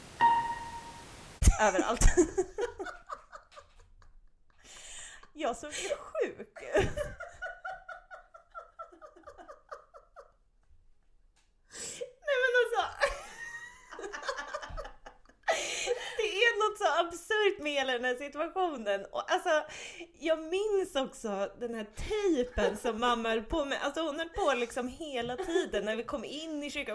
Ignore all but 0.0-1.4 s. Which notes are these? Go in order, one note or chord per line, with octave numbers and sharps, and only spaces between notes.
A#5